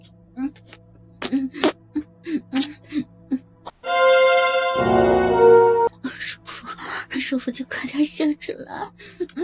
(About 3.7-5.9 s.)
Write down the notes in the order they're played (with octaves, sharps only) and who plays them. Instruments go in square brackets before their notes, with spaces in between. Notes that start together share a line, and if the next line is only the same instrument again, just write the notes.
[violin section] C5 F5
[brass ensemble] C2 F2 A#2 [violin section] F#4
[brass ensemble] A#4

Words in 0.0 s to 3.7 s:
嗯嗯嗯嗯嗯，